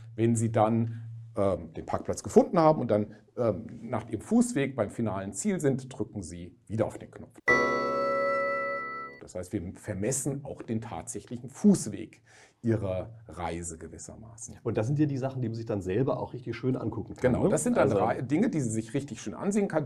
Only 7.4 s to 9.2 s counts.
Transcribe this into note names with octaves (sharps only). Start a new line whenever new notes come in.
C#2 B2 C#5 E6 B6